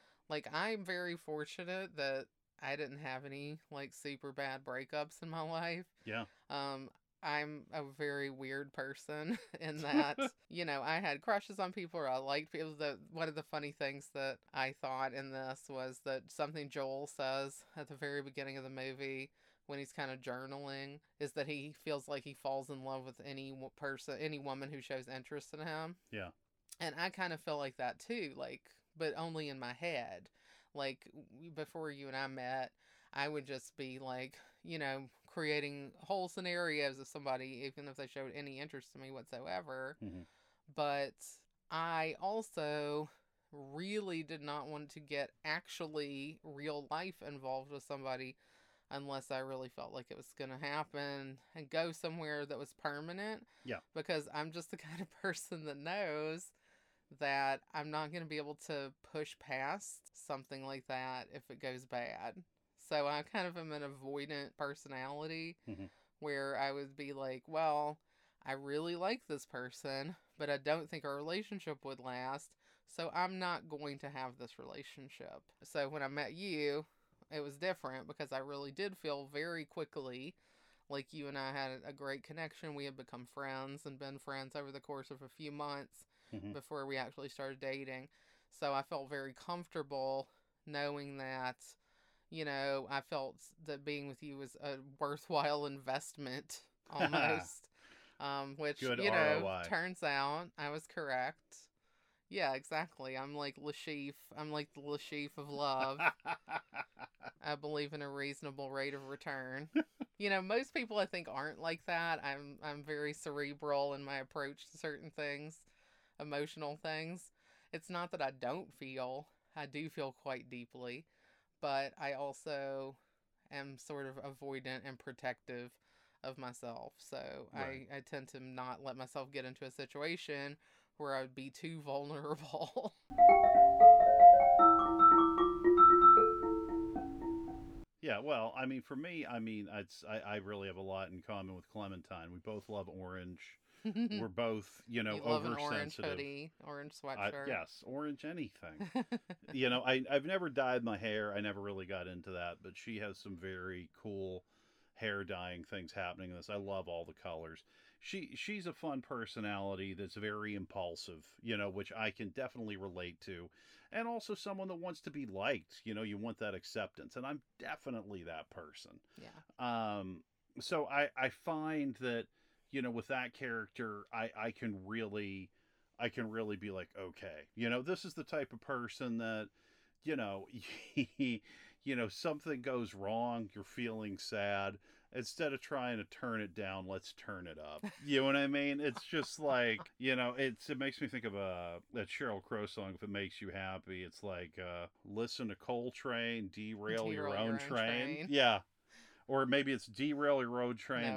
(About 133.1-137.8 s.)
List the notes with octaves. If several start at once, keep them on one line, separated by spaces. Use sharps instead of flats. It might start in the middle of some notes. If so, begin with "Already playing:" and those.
Already playing: C#4
F5
G4 G5
E5
C#4 F5
A4 F5
E5
C#5
F5
C#5
G5
E4 E6
D6
E4
E6
E4
D6
F4 D6
F4
E6
F4
E6
A4
E4
E4
C#4
E4
C#4